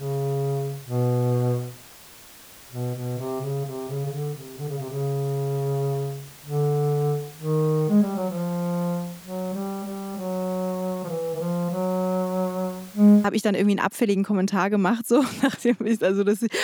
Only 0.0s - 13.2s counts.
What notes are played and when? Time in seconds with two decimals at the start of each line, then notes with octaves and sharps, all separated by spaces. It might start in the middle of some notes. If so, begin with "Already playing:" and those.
Already playing: C#3
0.86 B2
2.71 B2
2.94 B2
3.18 C3
3.41 C#3
3.65 C3
3.88 C#3
4.06 C#3
4.12 D3
4.35 C3
4.58 D3
4.68 C#3
4.79 C3
4.89 C#3
6.44 D3
7.37 D#3
7.89 G#3
8.02 G3
8.16 F#3
8.30 F3
9.23 F#3
9.53 G3
9.84 G3
10.16 F#3
11.04 F3
11.09 E3
11.35 E3
11.40 F3
11.71 F#3
12.94 G#3